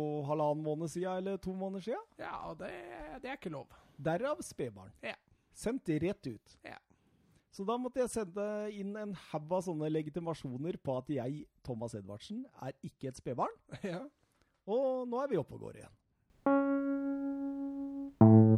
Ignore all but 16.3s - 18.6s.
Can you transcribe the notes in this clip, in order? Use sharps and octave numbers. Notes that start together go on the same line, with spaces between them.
C#4
A2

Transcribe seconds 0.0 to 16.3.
halvannen måned siden, eller to måneder siden. Ja, og det, det er ikke lov. Derav spedbarn. Ja. Sendt rett ut. Ja. Så da måtte jeg sende inn en haug av sånne legitimasjoner på at jeg, Thomas Edvardsen, er ikke et spedbarn. Ja. Og nå er vi oppe og går igjen.